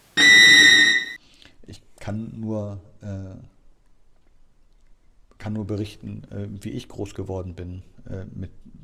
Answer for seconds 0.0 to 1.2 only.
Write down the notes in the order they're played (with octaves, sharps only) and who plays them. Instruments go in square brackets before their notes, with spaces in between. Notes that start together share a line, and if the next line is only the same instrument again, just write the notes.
[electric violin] A#6 B6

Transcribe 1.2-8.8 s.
ich kann nur, äh, kann nur berichten, äh, wie ich groß geworden bin äh, mit